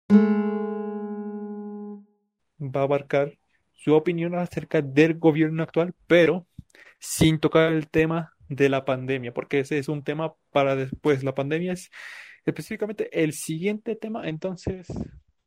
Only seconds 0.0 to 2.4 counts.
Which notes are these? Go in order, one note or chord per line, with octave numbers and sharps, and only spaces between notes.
G#3 A3